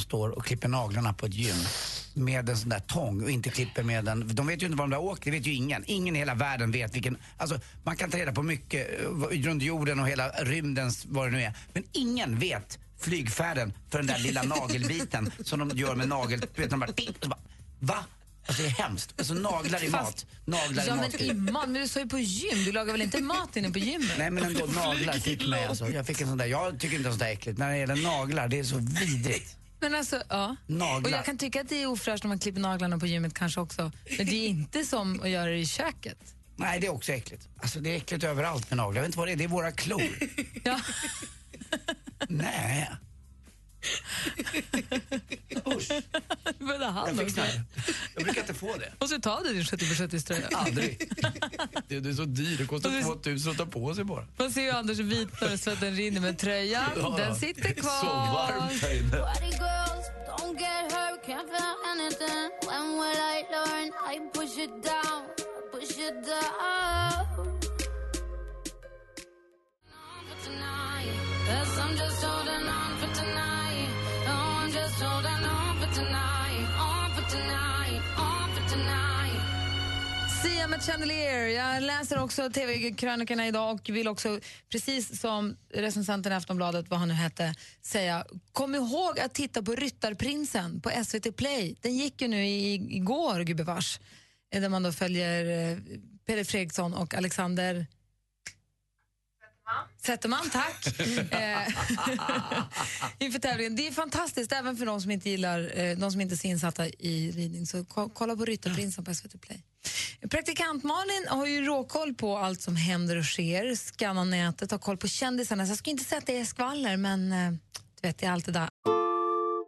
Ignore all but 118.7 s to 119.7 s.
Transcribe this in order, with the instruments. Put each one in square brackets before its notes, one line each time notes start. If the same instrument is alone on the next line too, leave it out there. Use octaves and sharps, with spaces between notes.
[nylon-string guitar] F4 A4 [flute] D6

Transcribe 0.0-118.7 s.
står och klipper naglarna på ett gym med en sån där tång och inte klipper med den. De vet ju inte var de där åker, det vet ju ingen. Ingen i hela världen vet vilken... Alltså, man kan ta reda på mycket eh, runt jorden och hela rymdens, vad det nu är. Men ingen vet flygfärden för den där lilla nagelbiten som de gör med nagel... Vet de bara, ting, och så bara, va? Alltså det är hemskt. Alltså naglar i mat. Naglar ja i men mat. i mat, men du sa ju på gym, du lagar väl inte mat inne på gymmet? Nej men ändå naglar fick mig alltså. Jag fick en sån där, jag tycker inte sånt där är äckligt. När det gäller naglar, det är så vidrigt. Men alltså, ja. Naglar. Och jag kan tycka att det är ofräscht när man klipper naglarna på gymmet kanske också. Men det är inte som att göra det i köket. Nej det är också äckligt. Alltså det är äckligt överallt med naglar. Jag vet inte vad det är, det är våra klor. Ja. Nej. Usch, jag fick här. Jag brukar inte få det. Och så tar du din 70 på 70 tröja. Aldrig. Det, det är så dyrt, det kostar 2000 att ta på sig bara. Man ser ju Anders vit när svetten rinner med tröjan. Ja, Den sitter kvar. Så varmt här inne. 'cause I'm just holding on for tonight. Med Chandelier. Jag läser också tv-krönikorna idag och vill också, precis som recensenten i Aftonbladet, vad han nu hette, säga kom ihåg att titta på Ryttarprinsen på SVT Play. Den gick ju nu i, igår, gubevars, eh, där man då följer eh, Peder Fredriksson och Alexander Zetterman, tack. Eh, Inför tävlingen. Det är fantastiskt, även för de som inte gillar, de som inte är insatta i ridning. Så ko- kolla på Ryttarprinsen på SVT Play. Praktikant Malin har ju råkoll på allt som händer och sker, skannar nätet, har koll på kändisarna. Så jag skulle inte säga att det är skvaller, men eh, du vet, det är allt det där,